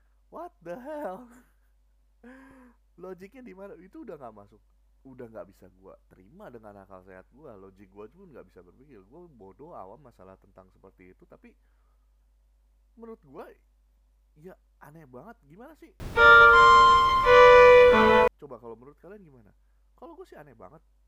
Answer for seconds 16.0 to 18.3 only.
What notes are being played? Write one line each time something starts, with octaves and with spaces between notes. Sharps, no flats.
A#4 D5
C6
B4 D5
A3 B4